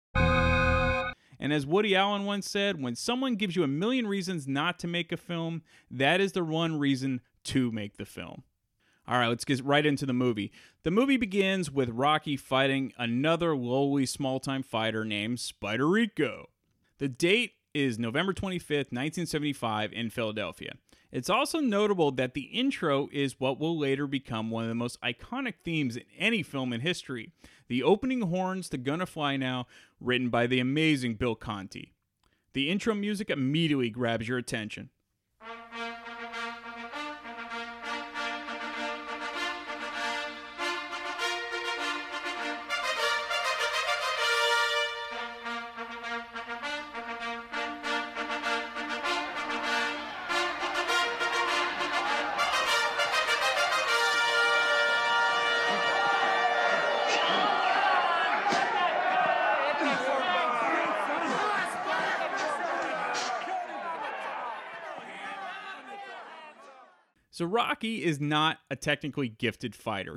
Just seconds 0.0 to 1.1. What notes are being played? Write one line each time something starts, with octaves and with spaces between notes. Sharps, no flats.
D#1 E2 C5 F#5 G#5 D#6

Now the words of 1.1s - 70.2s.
And as Woody Allen once said, when someone gives you a million reasons not to make a film, that is the one reason to make the film. All right, let's get right into the movie. The movie begins with Rocky fighting another lowly small time fighter named Spider Rico. The date is November 25th, 1975, in Philadelphia. It's also notable that the intro is what will later become one of the most iconic themes in any film in history the opening horns to Gonna Fly Now, written by the amazing Bill Conti. The intro music immediately grabs your attention. So Rocky is not a technically gifted fighter.